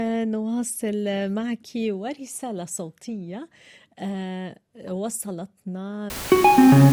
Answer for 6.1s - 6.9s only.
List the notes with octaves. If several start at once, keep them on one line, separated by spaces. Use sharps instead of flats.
F#4
G#5
C4
C#3